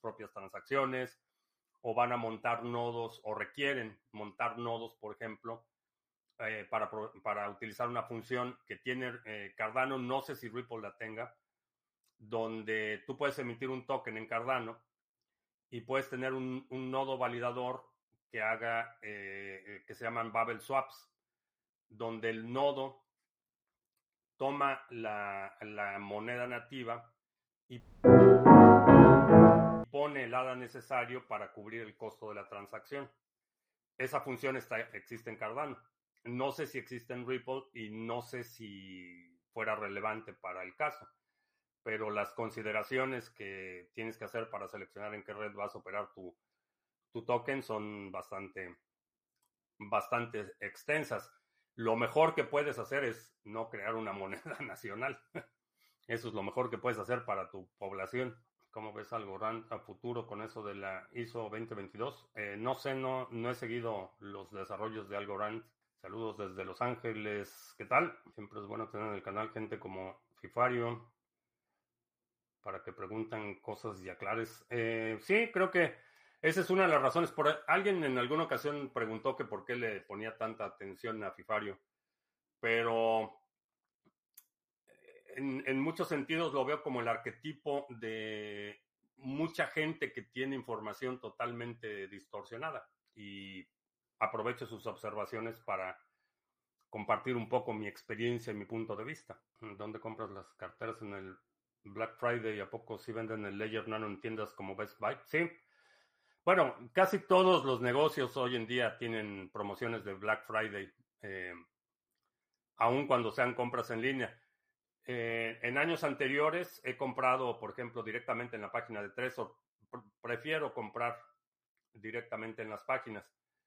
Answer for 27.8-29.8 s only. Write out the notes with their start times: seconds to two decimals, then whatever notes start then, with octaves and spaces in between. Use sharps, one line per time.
28.04 B2 G3 B3 E4
28.45 G#2 D#3 F#3 A#3 C#4
28.86 C#2 C3 E3 A3 C#4
29.28 A2 E3 A3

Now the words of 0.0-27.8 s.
propias transacciones, o van a montar nodos o requieren montar nodos, por ejemplo, eh, para, para, utilizar una función que tiene eh, Cardano, no sé si Ripple la tenga, donde tú puedes emitir un token en Cardano y puedes tener un, un nodo validador que haga, eh, que se llaman Babel Swaps, donde el nodo toma la, moneda nativa y